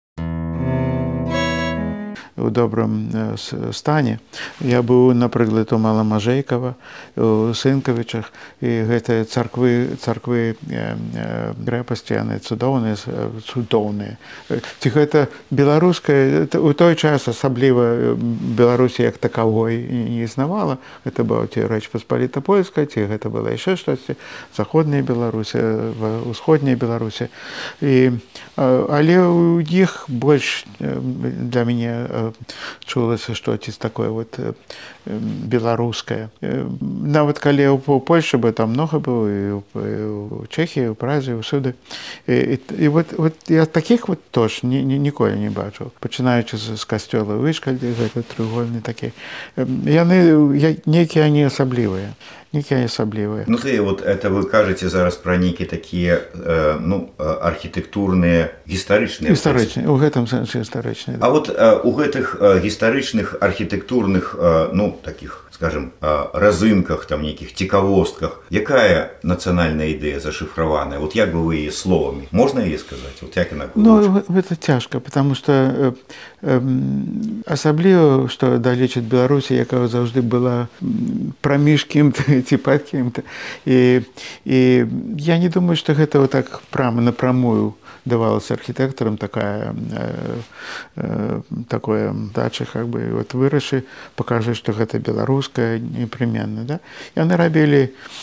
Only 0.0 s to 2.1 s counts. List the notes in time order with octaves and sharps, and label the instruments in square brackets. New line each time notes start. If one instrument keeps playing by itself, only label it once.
[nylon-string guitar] E2
[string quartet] C3
E4 C#5
G#3